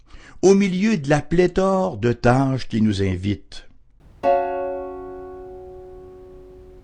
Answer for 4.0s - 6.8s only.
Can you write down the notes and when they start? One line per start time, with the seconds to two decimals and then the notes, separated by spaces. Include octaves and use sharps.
4.23 C#4 F#4 C#5 F5 A5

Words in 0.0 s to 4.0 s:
Au milieu de la pléthore de tâches qui nous invitent,